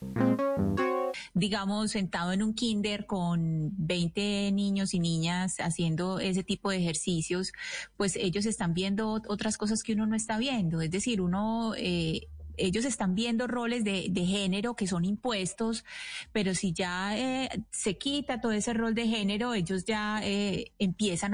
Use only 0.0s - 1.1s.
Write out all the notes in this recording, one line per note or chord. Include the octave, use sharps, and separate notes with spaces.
C2
A#2 G#3 C4
C#4
E2 G2
C4 F#4 C#5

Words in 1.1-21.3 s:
digamos, sentado en un kinder con 20 niños y niñas haciendo ese tipo de ejercicios, pues ellos están viendo ot- otras cosas que uno no está viendo, es decir, uno, eh, ellos están viendo roles de, de género que son impuestos, pero si ya eh, se quita todo ese rol de género, ellos ya eh, empiezan